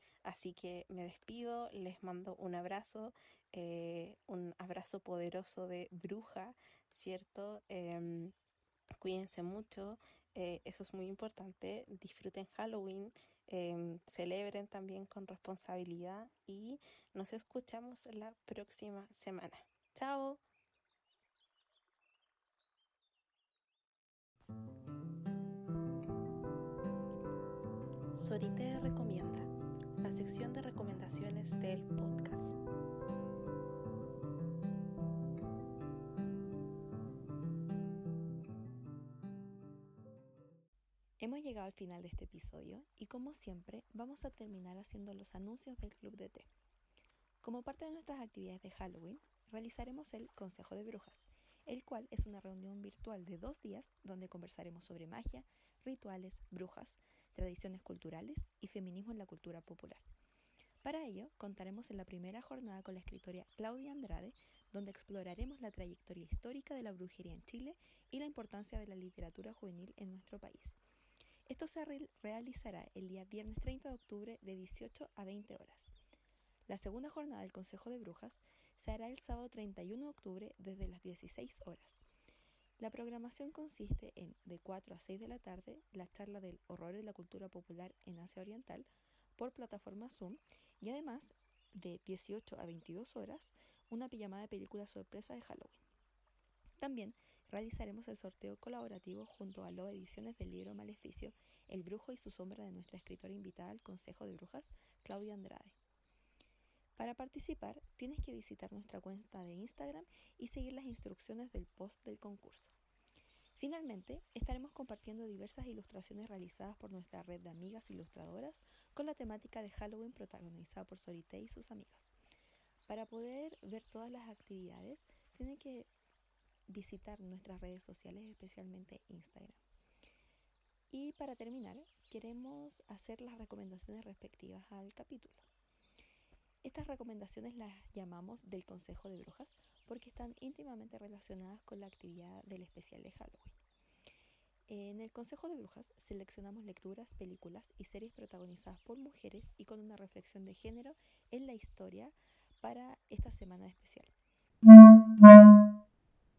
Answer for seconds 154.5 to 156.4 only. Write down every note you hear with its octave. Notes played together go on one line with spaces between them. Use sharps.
A3
G#3